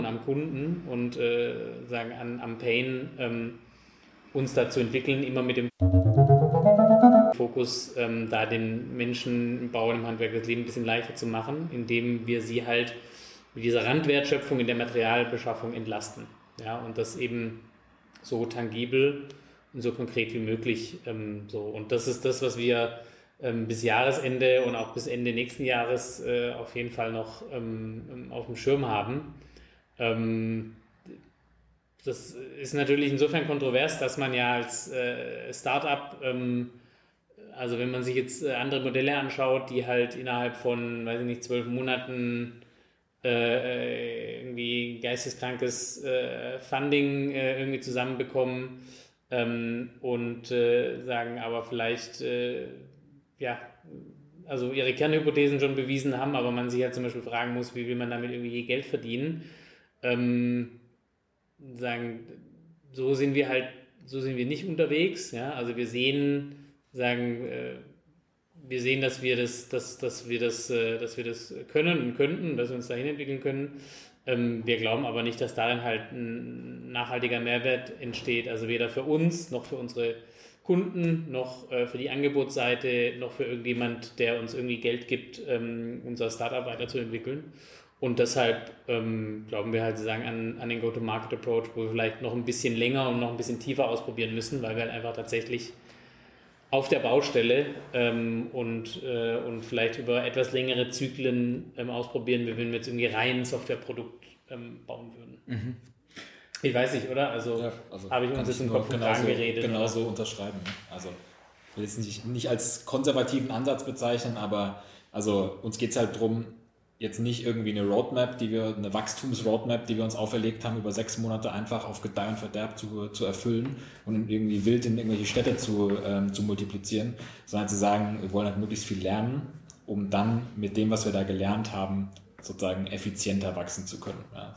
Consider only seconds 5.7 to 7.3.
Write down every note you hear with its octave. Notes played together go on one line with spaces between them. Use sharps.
F#2
F#2
A2
C#3
C#3
D#3
E3
G#3
A3
A3
B3
A3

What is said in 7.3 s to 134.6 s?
Fokus, ähm, da den Menschen im Bau und im Handwerk das Leben ein bisschen leichter zu machen, indem wir sie halt mit dieser Randwertschöpfung in der Materialbeschaffung entlasten. Ja, und das eben so tangibel und so konkret wie möglich. Ähm, so. Und das ist das, was wir ähm, bis Jahresende und auch bis Ende nächsten Jahres äh, auf jeden Fall noch ähm, auf dem Schirm haben. Ähm, das ist natürlich insofern kontrovers, dass man ja als äh, Startup, ähm, also wenn man sich jetzt äh, andere Modelle anschaut, die halt innerhalb von, weiß ich nicht, zwölf Monaten äh, irgendwie geisteskrankes äh, Funding äh, irgendwie zusammenbekommen ähm, und äh, sagen aber vielleicht äh, ja, also ihre Kernhypothesen schon bewiesen haben, aber man sich ja zum Beispiel fragen muss, wie will man damit irgendwie Geld verdienen. Ähm, sagen, so sind wir halt, so sind wir nicht unterwegs. Ja? Also wir sehen, sagen, äh, wir sehen, dass wir das, dass, dass wir das, äh, dass wir das können und könnten, dass wir uns dahin entwickeln können. Ähm, wir glauben aber nicht, dass darin halt ein nachhaltiger Mehrwert entsteht. Also weder für uns noch für unsere Kunden, noch äh, für die Angebotsseite, noch für irgendjemand, der uns irgendwie Geld gibt, ähm, unser Startup weiterzuentwickeln. Und deshalb ähm, glauben wir halt sozusagen an, an den Go-to-Market-Approach, wo wir vielleicht noch ein bisschen länger und noch ein bisschen tiefer ausprobieren müssen, weil wir halt einfach tatsächlich auf der Baustelle ähm, und, äh, und vielleicht über etwas längere Zyklen ähm, ausprobieren, wenn wir jetzt irgendwie rein Softwareprodukt ähm, bauen würden. Mhm. Ich weiß nicht, oder? Also, ja, also habe ich uns jetzt im Kopf und Kragen geredet. Genau so unterschreiben. Also ich will jetzt nicht, nicht als konservativen Ansatz bezeichnen, aber also uns geht es halt darum, jetzt nicht irgendwie eine Roadmap, die wir, eine Wachstumsroadmap, die wir uns auferlegt haben, über sechs Monate einfach auf Gedeih und Verderb zu, zu erfüllen und irgendwie wild in irgendwelche Städte zu, ähm, zu multiplizieren, sondern zu sagen, wir wollen halt möglichst viel lernen, um dann mit dem, was wir da gelernt haben, sozusagen effizienter wachsen zu können. Ja,